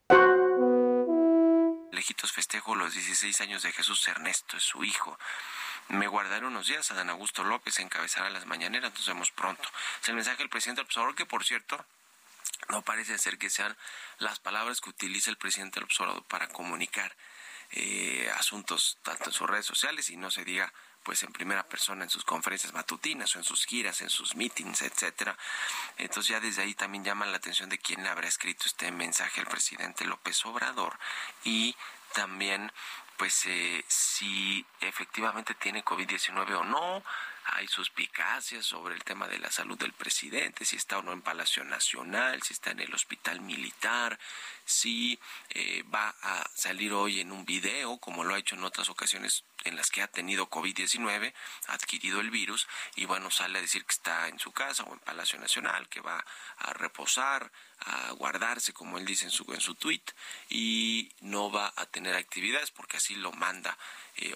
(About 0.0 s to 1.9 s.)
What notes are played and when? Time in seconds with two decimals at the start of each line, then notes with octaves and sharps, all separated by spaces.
0.10 F#4 C5 F#5
0.58 B3
1.08 E4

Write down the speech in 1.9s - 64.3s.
lejitos festejo los 16 años de Jesús Ernesto, es su hijo. Me guardaré unos días, Adán Augusto López encabezará las mañaneras, nos vemos pronto. Es el mensaje del presidente observador que por cierto, no parece ser que sean las palabras que utiliza el presidente del observador para comunicar eh, asuntos tanto en sus redes sociales y no se diga pues en primera persona en sus conferencias matutinas o en sus giras, en sus meetings, etcétera. Entonces ya desde ahí también llama la atención de quién le habrá escrito este mensaje al presidente López Obrador y también pues eh, si efectivamente tiene COVID-19 o no, hay suspicacias sobre el tema de la salud del presidente, si está o no en Palacio Nacional, si está en el hospital militar, si eh, va a salir hoy en un video, como lo ha hecho en otras ocasiones en las que ha tenido COVID-19, ha adquirido el virus, y bueno, sale a decir que está en su casa o en Palacio Nacional, que va a reposar, a guardarse, como él dice en su, en su tweet, y no va a tener actividades porque así lo manda, eh,